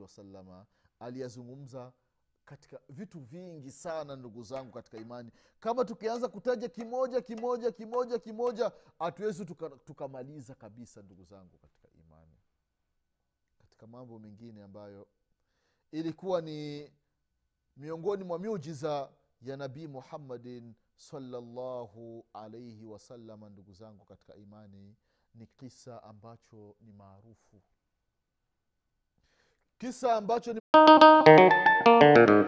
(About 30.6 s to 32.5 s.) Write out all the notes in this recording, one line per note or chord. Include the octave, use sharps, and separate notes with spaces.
D#4
D#4
D#4
D#3
F#3
A5
A5
A#3
D3
A#2
G#2